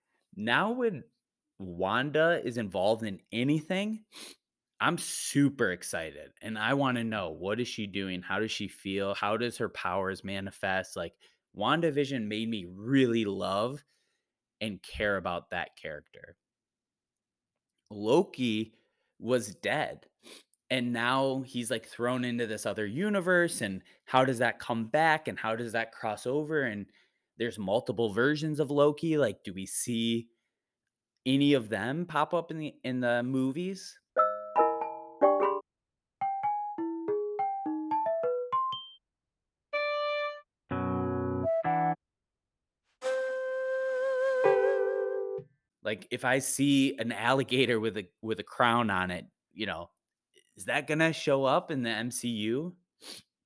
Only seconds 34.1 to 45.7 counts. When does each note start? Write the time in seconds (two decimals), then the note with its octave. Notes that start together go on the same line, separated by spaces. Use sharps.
34.17 C5 D#5 E6
34.56 E4 A#4 D#5 G#5 B5
34.81 A5
35.21 D4 G4 D5 G5 C#6
35.40 G4 G#4 B5 C6
36.21 G5
36.43 G#5
36.78 E4
37.08 G#4
37.39 G5
37.66 D#4
37.91 A5
38.06 E5
38.23 B4
38.53 C6
38.72 G7
39.73 D5
40.71 F#2 B2 F#3
41.44 E5
41.64 E3 D4 E4 F#5
43.03 C5
44.44 G4 A4 B4